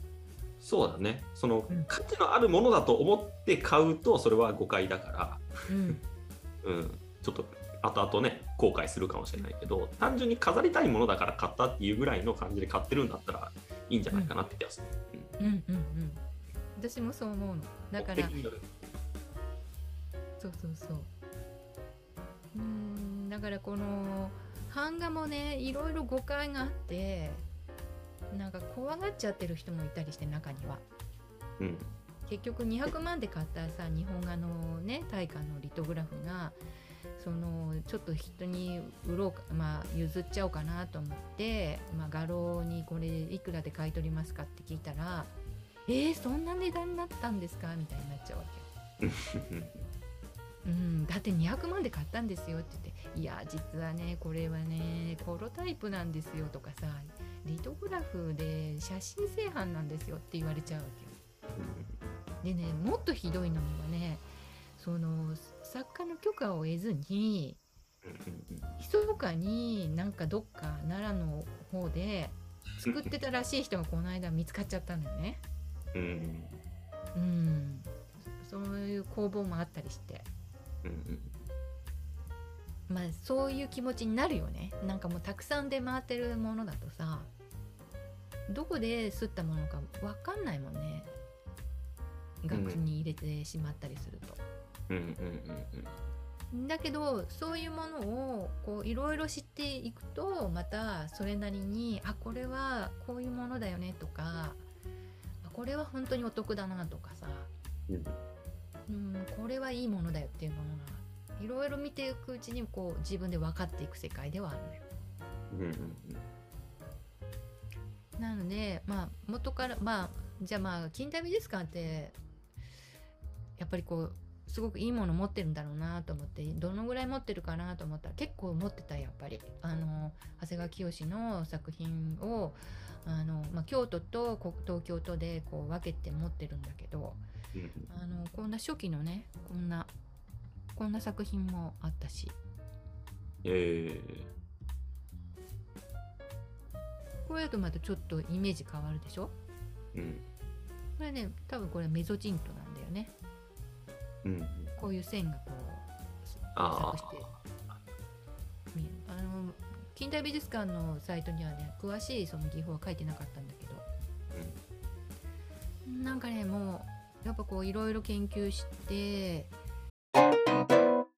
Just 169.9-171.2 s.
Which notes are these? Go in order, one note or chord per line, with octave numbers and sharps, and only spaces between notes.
D4 C5 D5 F#5 G#5 A#5
A#4
C2 B3 D#4 B5 C6
B3 E4 B4 C5 D5